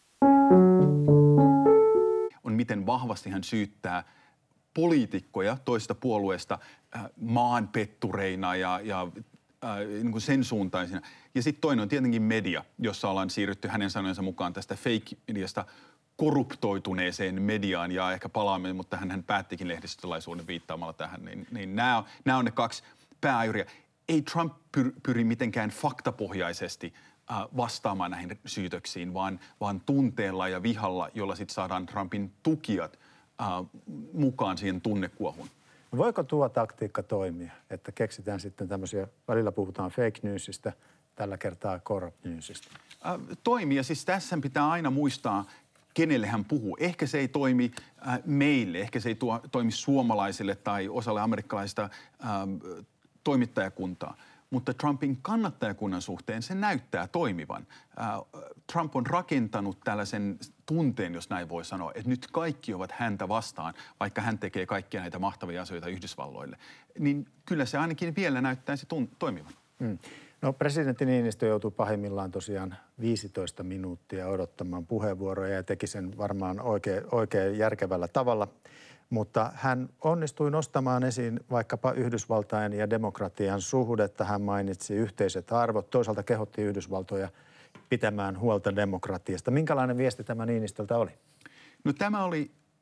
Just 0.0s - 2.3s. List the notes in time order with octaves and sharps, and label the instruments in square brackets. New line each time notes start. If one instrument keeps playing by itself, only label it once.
[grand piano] C#4
F#3
D3
D3
C#4
A4
F#4